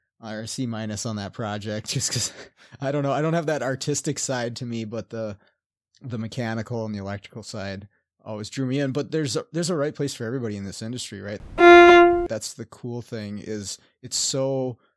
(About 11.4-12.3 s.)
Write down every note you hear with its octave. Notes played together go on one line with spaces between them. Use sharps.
F4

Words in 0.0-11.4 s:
or C minus on that project just because I don't know. I don't have that artistic side to me, but the the mechanical and the electrical side always drew me in. But there's a, there's a right place for everybody in this industry, right?